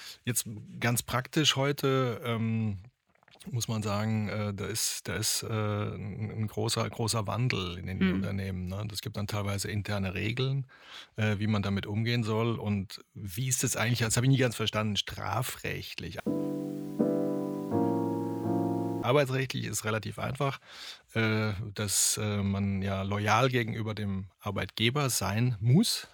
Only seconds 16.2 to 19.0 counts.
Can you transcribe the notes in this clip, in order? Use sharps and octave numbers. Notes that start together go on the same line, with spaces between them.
D3 G3 B3 E4
D3 G3 B3 E4
A2 F3 A#3 C#4
A2 F3 A#3 C#4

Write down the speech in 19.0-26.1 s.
Arbeitsrechtlich ist relativ einfach, äh, dass äh, man ja loyal gegenüber dem Arbeitgeber sein muss.